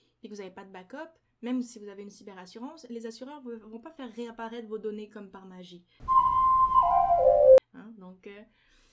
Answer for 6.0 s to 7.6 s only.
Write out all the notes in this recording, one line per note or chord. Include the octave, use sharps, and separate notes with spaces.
C6
B5
C6
C6
B5
F5
G5
F5
C5
D5
C5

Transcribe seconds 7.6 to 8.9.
Hein. Donc euh,